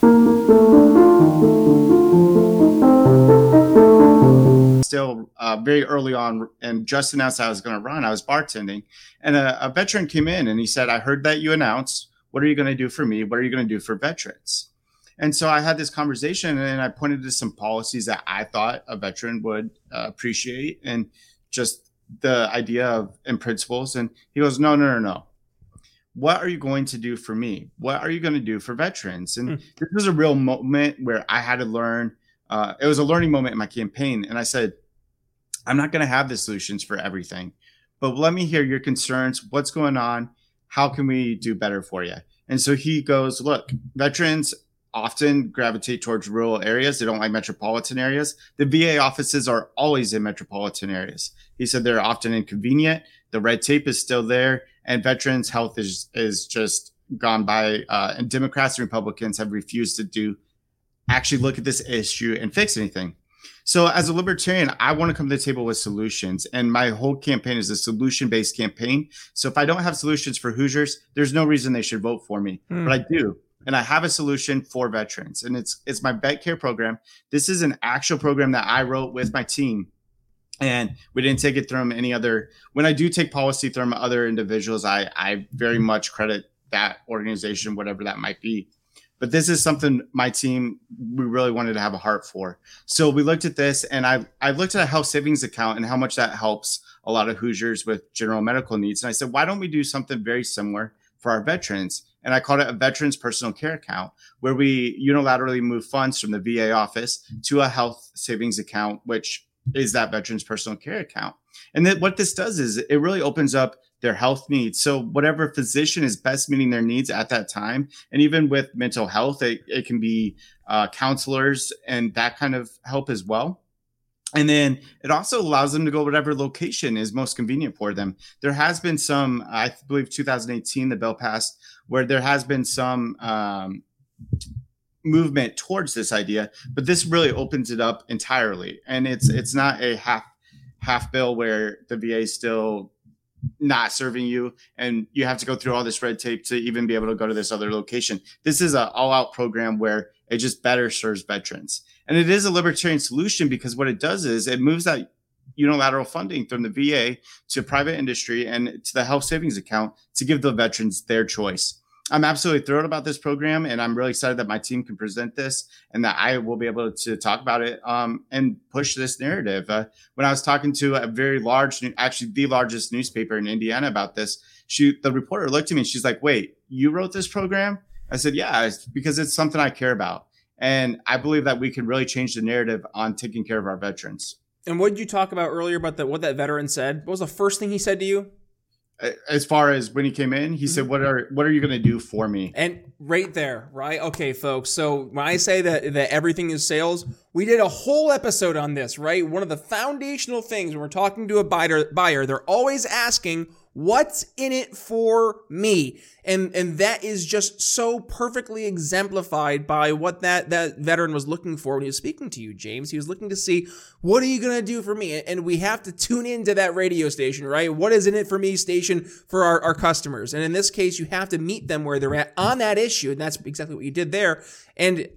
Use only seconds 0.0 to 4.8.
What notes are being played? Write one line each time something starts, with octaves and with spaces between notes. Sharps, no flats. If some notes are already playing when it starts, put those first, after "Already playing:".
A#3
A#3
A3
D4
F4
D#3
A3
D3
F4
F3
A3
D#4
C4
C3
A4
D#4
A3
D4
C3
C3